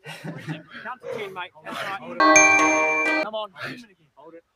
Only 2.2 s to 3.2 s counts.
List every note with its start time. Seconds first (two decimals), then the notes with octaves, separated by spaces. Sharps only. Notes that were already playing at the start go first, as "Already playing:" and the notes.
Already playing: A3 D#4 G4
2.36 D7
2.59 D#3
3.05 D#4 G4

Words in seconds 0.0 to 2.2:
breathing. Count to ten, mate. That's right.